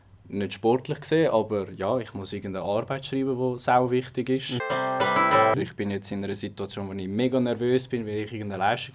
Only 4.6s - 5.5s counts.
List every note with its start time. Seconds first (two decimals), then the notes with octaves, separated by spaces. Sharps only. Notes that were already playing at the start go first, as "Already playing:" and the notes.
Already playing: A3 G4 A4 C5
4.70 C3 G3
5.00 C3 G3 B4
5.16 E4
5.31 A2 G3 E4